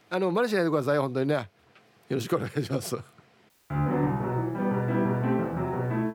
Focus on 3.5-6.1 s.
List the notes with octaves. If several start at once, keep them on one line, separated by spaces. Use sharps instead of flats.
D2
D3 F#3 B3
C2
B2 F#3
E3
G3 B3
B2
G3 B3 E4
B2
A3 C4 G4
E2
C3 F#3
B2
A3 E4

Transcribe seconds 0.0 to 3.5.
あの真似しないでください本当にね。よろしくお願いします。